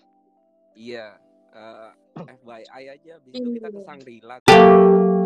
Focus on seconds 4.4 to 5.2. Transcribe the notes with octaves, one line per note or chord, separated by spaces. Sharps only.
F#3 A3 A#3 G4 F#5 A5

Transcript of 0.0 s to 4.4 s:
Iya. Eh, FYI aja, itu kita ke Iya. Sangrila